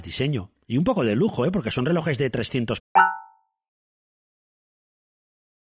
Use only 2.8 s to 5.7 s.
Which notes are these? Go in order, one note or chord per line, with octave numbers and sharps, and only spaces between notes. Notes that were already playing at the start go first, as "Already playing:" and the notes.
G5 A5 A#5 E6 F#6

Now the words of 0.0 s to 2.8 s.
diseño. Y un poco de lujo, ¿eh? Porque son relojes de 300